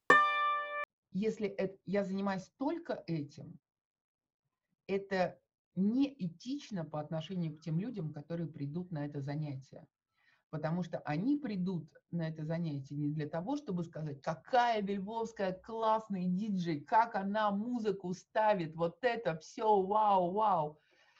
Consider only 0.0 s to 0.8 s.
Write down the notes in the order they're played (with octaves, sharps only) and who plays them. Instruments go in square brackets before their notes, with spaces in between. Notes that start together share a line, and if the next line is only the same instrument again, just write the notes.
[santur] D5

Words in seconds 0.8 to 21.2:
если это, я занимаюсь только этим, это неэтично по отношению к тем людям, которые придут на это занятие. Потому что они придут на это занятие не для того, чтобы сказать, какая Бельбовская классный диджей, как она музыку ставит, вот это все, вау, вау.